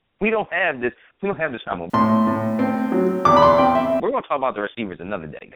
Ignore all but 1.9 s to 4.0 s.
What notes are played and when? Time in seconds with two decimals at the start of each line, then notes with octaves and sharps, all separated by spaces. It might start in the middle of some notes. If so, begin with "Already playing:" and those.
1.93 A2 C6
2.27 A2
2.59 C4
2.92 F#3
3.25 E2 D6
3.36 B5
3.42 C6
3.58 C4 G5
3.75 E5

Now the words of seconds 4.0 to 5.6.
We're going to talk about the receivers another day.